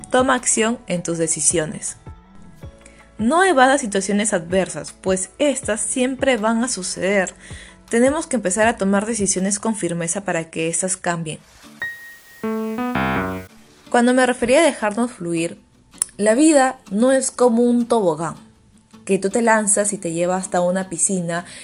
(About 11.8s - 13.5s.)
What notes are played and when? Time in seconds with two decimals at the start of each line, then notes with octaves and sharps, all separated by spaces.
11.82 A#6
12.43 A3
12.78 B3
12.95 C2
13.16 F#2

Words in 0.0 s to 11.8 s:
Toma acción en tus decisiones. No evada situaciones adversas, pues estas siempre van a suceder. Tenemos que empezar a tomar decisiones con firmeza para que éstas cambien.